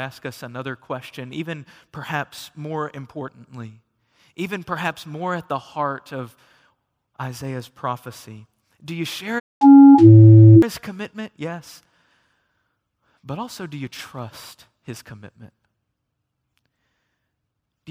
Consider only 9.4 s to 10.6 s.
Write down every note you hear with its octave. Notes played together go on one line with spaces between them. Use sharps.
C#4
A2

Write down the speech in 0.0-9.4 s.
ask us another question, even perhaps more importantly, even perhaps more at the heart of Isaiah's prophecy. Do you share